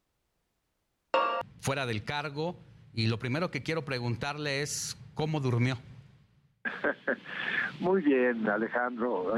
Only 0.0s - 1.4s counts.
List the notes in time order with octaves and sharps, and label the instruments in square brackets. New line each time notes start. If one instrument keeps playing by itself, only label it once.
[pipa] A#3 [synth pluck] C5 C#6 E7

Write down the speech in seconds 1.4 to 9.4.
fuera del cargo, y lo primero que quiero preguntarle es cómo durmió. Muy bien, Alejandro.